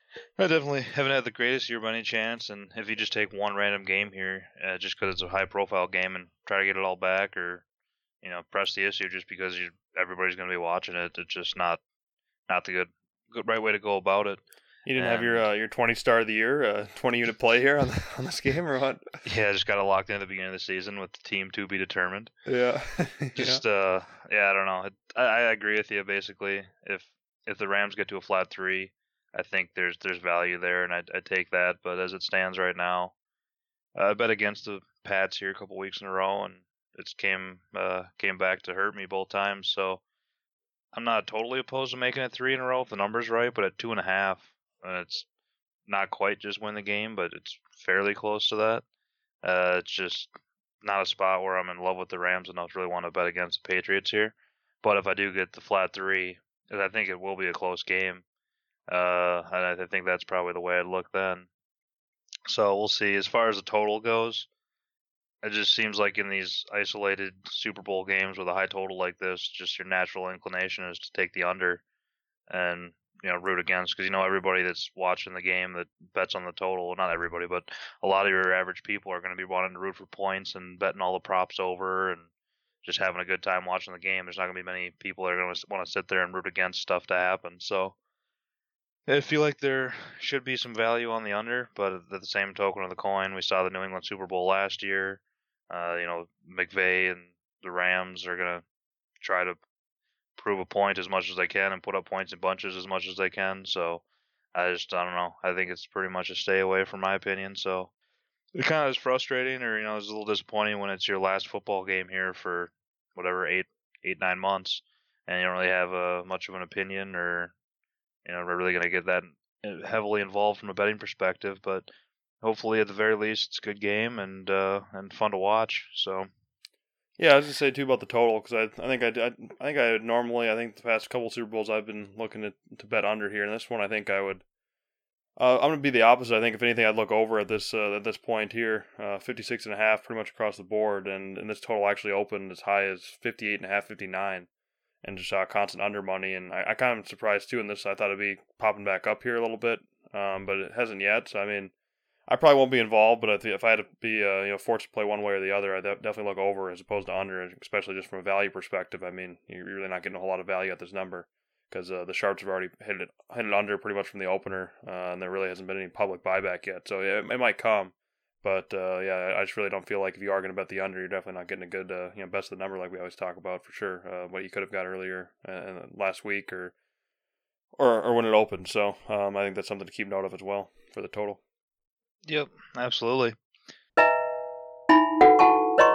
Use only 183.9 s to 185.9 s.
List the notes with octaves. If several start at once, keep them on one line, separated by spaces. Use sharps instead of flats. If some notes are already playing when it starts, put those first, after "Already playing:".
B4 D#5 E5 G#5 A#5
D#4 E4 E5 G#5 B5
F#4 A4 B4 F#5 G5
E4 F#4 F#5 G#5 A5 C#6
B4 C#5 D#5 A#5 C6 C#6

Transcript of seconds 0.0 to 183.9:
I definitely haven't had the greatest year by any chance, and if you just take one random game here, uh, just because it's a high-profile game, and try to get it all back, or you know, press the issue just because you, everybody's going to be watching it, it's just not not the good good right way to go about it. You didn't have your uh, your twenty star of the year, uh, twenty unit play here on the, on this game or what? Yeah, I just got it locked in at the beginning of the season with the team to be determined. Yeah, Just uh, yeah, I don't know. It, I, I agree with you. Basically, if if the Rams get to a flat three, I think there's there's value there, and I I take that. But as it stands right now, uh, I bet against the Pats here a couple weeks in a row, and it's came uh came back to hurt me both times. So I'm not totally opposed to making it three in a row if the number's right, but at two and a half, and it's not quite just win the game, but it's fairly close to that. Uh, it's just not a spot where I'm in love with the Rams enough to really want to bet against the Patriots here. But if I do get the flat three, and I think it will be a close game, uh, and I think that's probably the way I'd look then. So we'll see. As far as the total goes, it just seems like in these isolated Super Bowl games with a high total like this, just your natural inclination is to take the under and you know root against because you know everybody that's watching the game that bets on the total. Not everybody, but a lot of your average people are going to be wanting to root for points and betting all the props over and just having a good time watching the game. There's not going to be many people that are going to want to sit there and root against stuff to happen. So I feel like there should be some value on the under, but at the same token of the coin, we saw the New England Super Bowl last year. Uh, you know, McVay and the Rams are going to try to prove a point as much as they can and put up points in bunches as much as they can. So I just I don't know. I think it's pretty much a stay away from my opinion. So it kind of is frustrating, or you know, it's a little disappointing when it's your last football game here for whatever eight eight nine months, and you don't really have uh, much of an opinion, or you know, we're really going to get that heavily involved from a betting perspective. But hopefully, at the very least, it's a good game and uh, and fun to watch. So Yeah, I was gonna say too about the total because I, I think I, I, I think I normally I think the past couple Super Bowls I've been looking to, to bet under here, and this one I think I would. Uh, I'm gonna be the opposite. I think if anything, I'd look over at this uh, at this point here, uh, 56 and a half, pretty much across the board, and, and this total actually opened as high as 58 and a half, 59, and just saw constant under money. And I, I kind of surprised too in this. I thought it'd be popping back up here a little bit, um, but it hasn't yet. So I mean, I probably won't be involved, but I if I had to be uh, you know forced to play one way or the other, I'd definitely look over as opposed to under, especially just from a value perspective. I mean, you're really not getting a whole lot of value at this number because uh, the sharps have already hit it hit it under pretty much from the opener, uh, and there really hasn't been any public buyback yet. So it, it might come, but uh, yeah, I just really don't feel like if you are going to bet the under, you're definitely not getting a good uh, you know best of the number like we always talk about for sure. Uh, what you could have got earlier last week or or or when it opened. So um, I think that's something to keep note of as well for the total. Yep, absolutely.